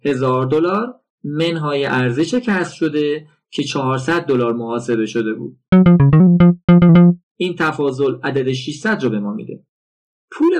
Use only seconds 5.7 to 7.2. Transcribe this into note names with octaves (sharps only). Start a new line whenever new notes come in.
F#3
F3
C#3
D#3
F#3
F3
F3
F3
F3
E3
F3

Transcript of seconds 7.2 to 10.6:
این تفاضل عدد 600 رو به ما میده. پول